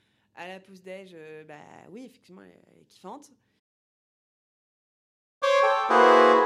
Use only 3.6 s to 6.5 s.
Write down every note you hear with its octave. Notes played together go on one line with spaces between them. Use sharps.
C5 C#5 C6 D6
A4 G5
A#3 E4 F#4 G#4 B4 C5